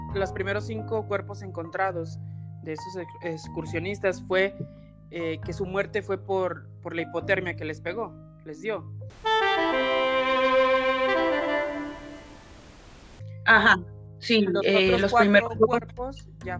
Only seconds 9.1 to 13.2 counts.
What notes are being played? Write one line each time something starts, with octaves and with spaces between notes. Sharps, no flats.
A4
G4
E4
C4
G4
E4
D4
E4
D4